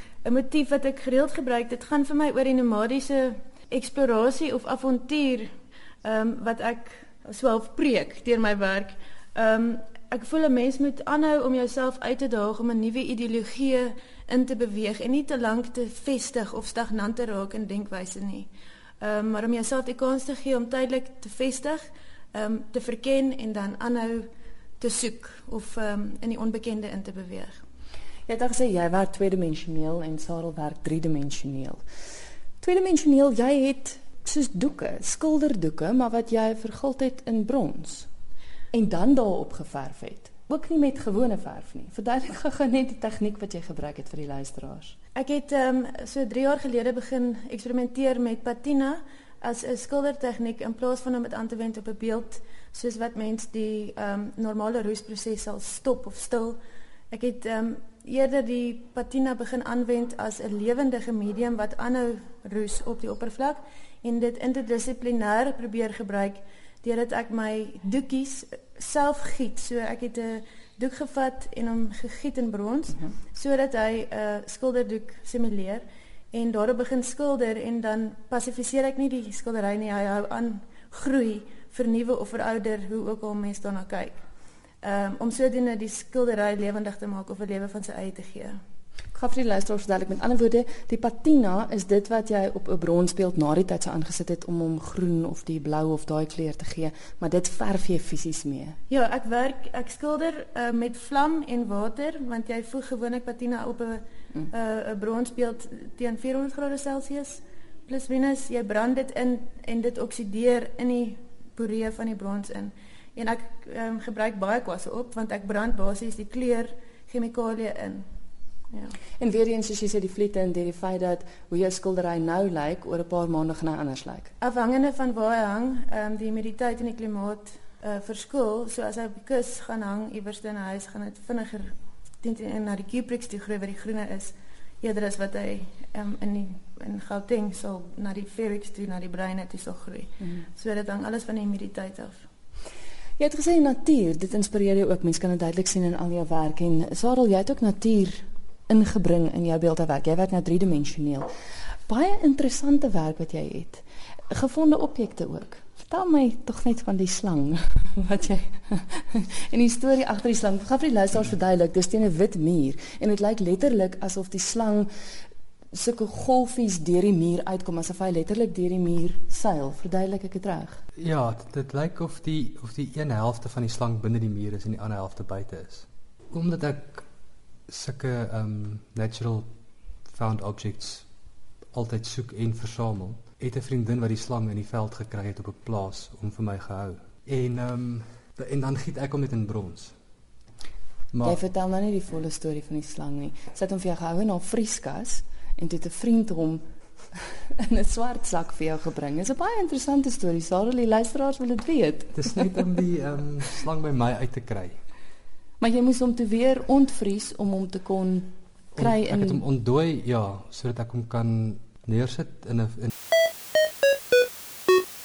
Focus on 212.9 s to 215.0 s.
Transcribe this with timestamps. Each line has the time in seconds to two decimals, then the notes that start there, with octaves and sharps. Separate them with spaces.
213.12 E5
213.55 D#5
213.83 C#5
214.12 B4
214.69 F#4